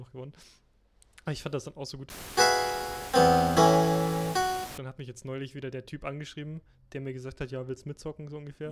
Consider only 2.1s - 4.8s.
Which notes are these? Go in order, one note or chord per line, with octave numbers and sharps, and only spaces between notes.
F#4 G#4 B4 E5 F5
E2 B3 C4
A2 E3 C#4 E4
F#4